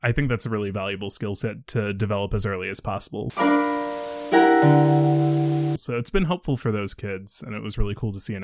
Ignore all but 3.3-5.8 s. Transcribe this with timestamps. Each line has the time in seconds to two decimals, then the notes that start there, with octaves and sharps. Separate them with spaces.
3.37 D4 A#4 F5 B5 D6
4.32 E4 G4 A#4 F#5 A#5
4.62 D3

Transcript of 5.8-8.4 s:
So it's been helpful for those kids, and it was really cool to see in